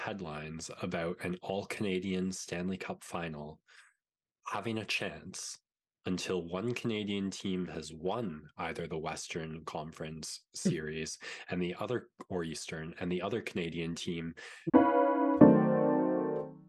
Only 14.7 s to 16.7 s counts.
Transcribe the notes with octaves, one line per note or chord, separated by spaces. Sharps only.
C#4 D#4 E4 B4 C#5 F5
D#3 F#3 A3 C4 D5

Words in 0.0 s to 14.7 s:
headlines about an all Canadian Stanley Cup final having a chance until one Canadian team has won either the Western Conference hmm. series and the other or Eastern and the other Canadian team